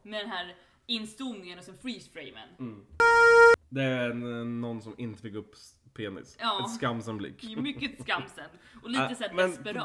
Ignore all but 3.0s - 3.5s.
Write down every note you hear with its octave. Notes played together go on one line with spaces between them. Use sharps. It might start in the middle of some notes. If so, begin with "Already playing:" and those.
Already playing: A#4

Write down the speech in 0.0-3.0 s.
Med den här inzoomningen och sen freeze-framen.